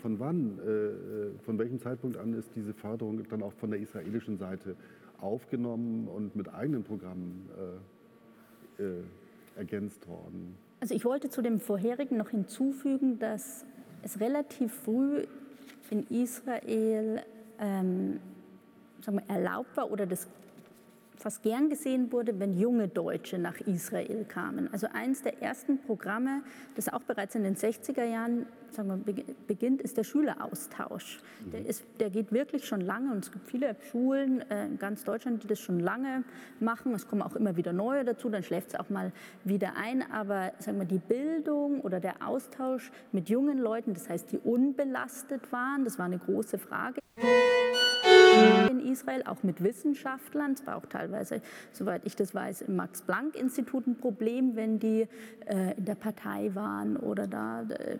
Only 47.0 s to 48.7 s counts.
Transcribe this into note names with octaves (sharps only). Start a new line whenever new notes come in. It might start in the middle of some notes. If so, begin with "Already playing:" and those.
A#3 B4
F#6
F#4 G#4 A4 F#5
G3 A3